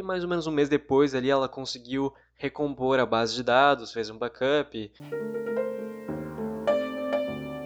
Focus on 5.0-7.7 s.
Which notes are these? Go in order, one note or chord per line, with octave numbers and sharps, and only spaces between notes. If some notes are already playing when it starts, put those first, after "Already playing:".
Already playing: D3
A#4
A3
A#4
A3 A#4
C5
A3
D#2
A3
C4 D5
C4
D5
D2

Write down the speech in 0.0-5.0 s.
mais ou menos um mês depois ali ela conseguiu recompor a base de dados, fez um backup,